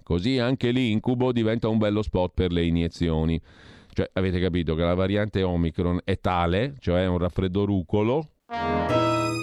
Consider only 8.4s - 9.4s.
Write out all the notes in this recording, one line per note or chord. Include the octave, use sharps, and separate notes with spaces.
E2 D3 G#3 A#3
A#2 B3 D#4 E4 G4 E5 D#6 D#7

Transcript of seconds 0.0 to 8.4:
Così anche l'incubo diventa un bello spot per le iniezioni. Cioè, avete capito che la variante Omicron è tale, cioè un raffreddorucolo,